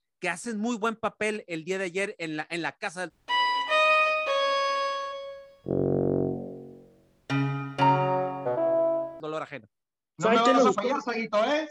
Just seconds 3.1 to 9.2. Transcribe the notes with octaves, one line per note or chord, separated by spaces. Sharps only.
B5
D#5
C#5
F#1
C#3
C#3 F#3 A#5
B2
E4